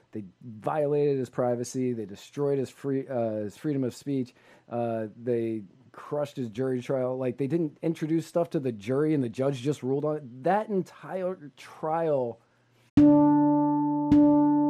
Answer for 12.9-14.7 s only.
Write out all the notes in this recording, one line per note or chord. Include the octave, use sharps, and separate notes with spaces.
D4
D4